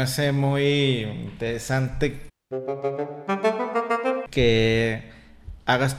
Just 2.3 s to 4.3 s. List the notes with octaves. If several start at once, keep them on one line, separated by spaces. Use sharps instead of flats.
C3
C#3
C#3
D3
G3
A3
B3
A#3
A#3
C4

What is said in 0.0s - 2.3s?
hace muy interesante